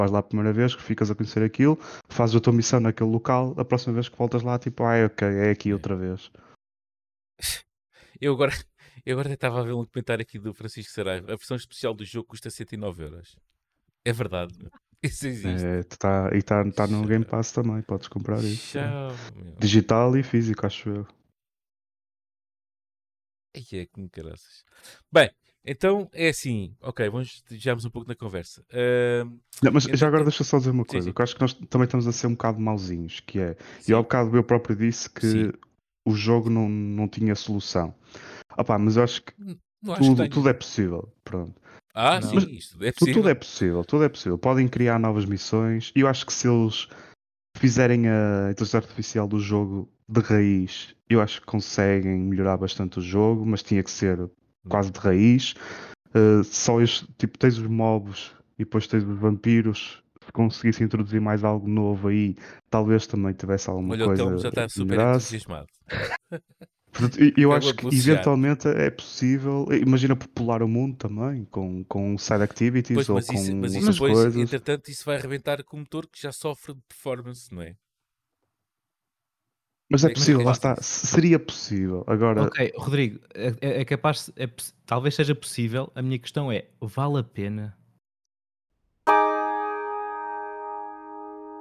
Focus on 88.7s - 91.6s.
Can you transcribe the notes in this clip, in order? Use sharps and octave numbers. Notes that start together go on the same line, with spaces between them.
D#4 G#4 D6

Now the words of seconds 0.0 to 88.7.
Vais lá a primeira vez, que ficas a conhecer aquilo, fazes a tua missão naquele local, a próxima vez que voltas lá, tipo, ah, ok, é aqui outra vez. Eu agora eu agora estava a ver um comentário aqui do Francisco Saraiva. A versão especial do jogo custa 109 euros. É verdade. Isso existe. É, tá, e está tá no Game Pass também. Podes comprar isso. Digital e físico, acho eu. Aí é que me caraças. Bem, então é assim. Ok, vamos já um pouco na conversa. Uh, Não, mas então, já agora deixa só dizer uma coisa. Sim, sim. Que eu acho que nós também estamos a ser um bocado mauzinhos. Que é, sim. e ao bocado eu próprio disse que. O jogo não, não tinha solução. Opa, mas eu acho que tudo, que tudo, é possível. Pronto. Ah, não. sim, isto é possível. Tudo é possível, tudo é possível. Podem criar novas missões e eu acho que se eles fizerem a inteligência artificial do jogo de raiz, eu acho que conseguem melhorar bastante o jogo, mas tinha que ser quase de raiz. Uh, só este, tipo, tens os mobs e depois tens os vampiros. Se conseguisse introduzir mais algo novo aí, talvez também tivesse alguma Olha, coisa. Olha, o já está super entusiasmado. Portanto, eu acho que eventualmente é possível, imagina popular o mundo também, com, com side activities pois, ou mas com isso, mas isso depois, coisas. entretanto, isso vai arrebentar com o motor que já sofre de performance, não é? Mas é, é possível, lá está. Seria possível. Agora... Ok, Rodrigo, é, é, é capaz, é, talvez seja possível. A minha questão é, vale a pena?